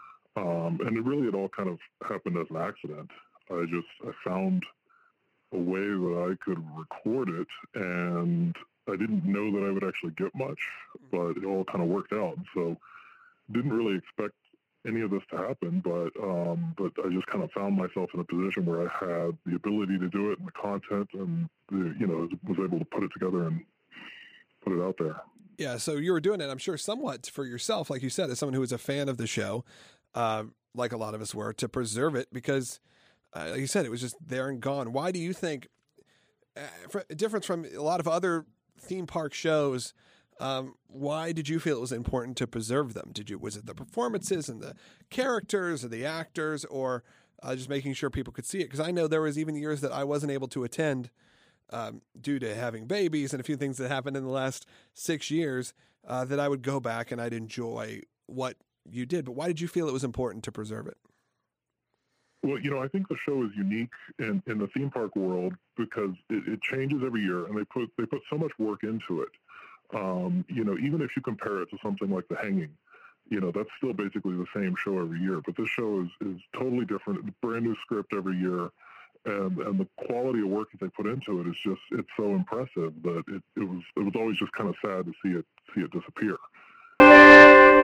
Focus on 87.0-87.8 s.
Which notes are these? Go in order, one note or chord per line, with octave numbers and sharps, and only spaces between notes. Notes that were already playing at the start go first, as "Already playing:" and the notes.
Already playing: D4 G4 C5
D5